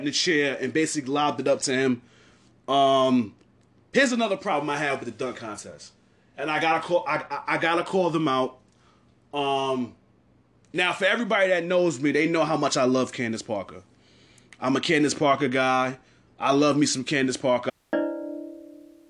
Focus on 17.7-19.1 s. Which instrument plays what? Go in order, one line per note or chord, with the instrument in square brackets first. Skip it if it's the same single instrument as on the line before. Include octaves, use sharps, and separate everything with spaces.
[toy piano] D4 E4 B4 C5 D5 D#5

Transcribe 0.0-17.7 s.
in the chair and basically lobbed it up to him. Um, here's another problem I have with the dunk contest, and I gotta call. I, I, gotta call them out. Um, Now, for everybody that knows me, they know how much I love Candace Parker. I'm a Candace Parker guy. I love me some Candace Parker.